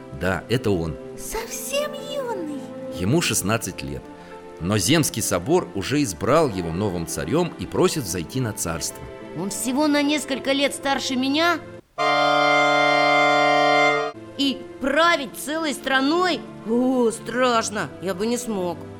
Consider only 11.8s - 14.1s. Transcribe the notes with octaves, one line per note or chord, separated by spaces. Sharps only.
D3 D#5 F5 C6 D6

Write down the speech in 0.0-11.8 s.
Да, это он Совсем юный Ему 16 лет Но Земский собор уже избрал его новым царем и просит взойти на царство Он всего на несколько лет старше меня?